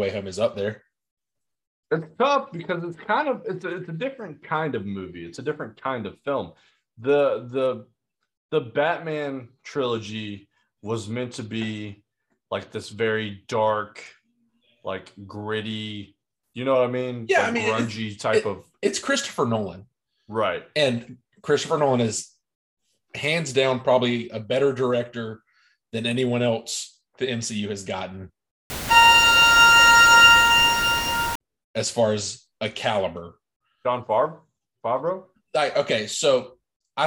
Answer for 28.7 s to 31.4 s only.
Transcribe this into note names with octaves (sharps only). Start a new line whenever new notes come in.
A#5 F6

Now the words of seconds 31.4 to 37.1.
as far as a caliber. Jon Favre, Favreau. Like, okay, so I